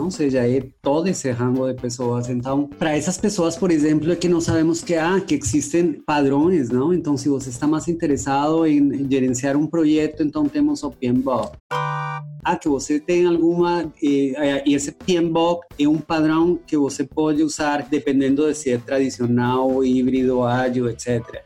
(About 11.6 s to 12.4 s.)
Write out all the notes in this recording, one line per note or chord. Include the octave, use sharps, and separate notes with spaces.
D3 B4 G5 A#5 C6 D6 D#6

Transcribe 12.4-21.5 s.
Ah, que você tem alguma e, e esse PMBOK é um padrão que você pode usar dependendo de se é tradicional, híbrido, ágil, etc.